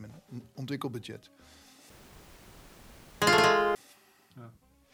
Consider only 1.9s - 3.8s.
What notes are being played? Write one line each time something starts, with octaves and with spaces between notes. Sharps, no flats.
G#3
F4
A3
F4
G#3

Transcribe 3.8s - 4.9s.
Ja.